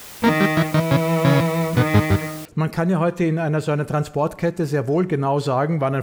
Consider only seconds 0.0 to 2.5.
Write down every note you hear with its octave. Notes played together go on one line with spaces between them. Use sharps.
D#3 A#3
G3
E3
D#3 E3
C#3
C#3
B2 D#3
G#2
G2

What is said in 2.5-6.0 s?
Man kann ja heute in einer so einer Transportkette sehr wohl genau sagen, wann ein